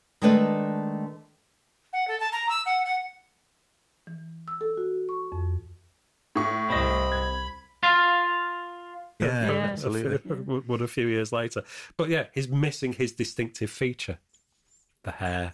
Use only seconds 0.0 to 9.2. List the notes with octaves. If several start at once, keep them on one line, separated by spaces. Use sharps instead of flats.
D#3 G#3 A3 D4 B4
F#5
A4
A5
A#5
E6
F#5
F#5
E3
E6
A4
F#4
C#6
F2
A2 C#6
C2 C4 D#5 B5
G#6
F4 F5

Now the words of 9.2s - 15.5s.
Yeah, Yeah. absolutely. would would a few years later. But yeah, he's missing his distinctive feature, the hair.